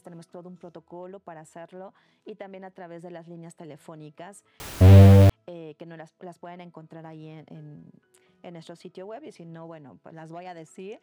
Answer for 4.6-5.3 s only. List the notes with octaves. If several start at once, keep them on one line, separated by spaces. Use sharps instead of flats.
F#2
G2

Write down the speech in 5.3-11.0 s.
eh, que no las, las, pueden encontrar ahí en, en, nuestro sitio web y si no, bueno, pues las voy a decir.